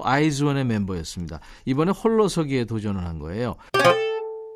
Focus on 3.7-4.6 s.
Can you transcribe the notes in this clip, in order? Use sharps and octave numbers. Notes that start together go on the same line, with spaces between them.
G4
C#4
F3
A4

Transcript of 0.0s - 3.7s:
아이즈원의 멤버였습니다. 이번에 홀로서기에 도전을 한 거예요.